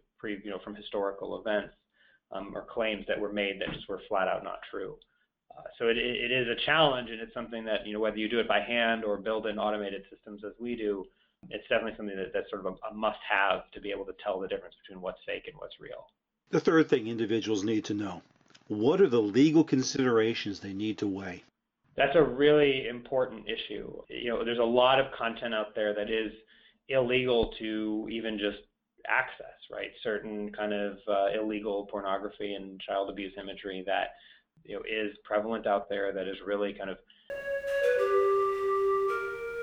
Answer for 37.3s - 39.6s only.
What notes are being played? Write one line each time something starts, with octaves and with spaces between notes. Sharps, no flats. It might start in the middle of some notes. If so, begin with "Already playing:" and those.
Already playing: C#5
C#5
B4
G4
A#4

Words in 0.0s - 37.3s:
pre, you know, from historical events um, or claims that were made that just were flat out not true. Uh, so it, it is a challenge, and it's something that you know whether you do it by hand or build in automated systems as we do, it's definitely something that, that's sort of a, a must-have to be able to tell the difference between what's fake and what's real. The third thing individuals need to know what are the legal considerations they need to weigh? That's a really important issue. You know, there's a lot of content out there that is illegal to even just access, right? Certain kind of uh, illegal pornography and child abuse imagery that you know is prevalent out there that is really kind of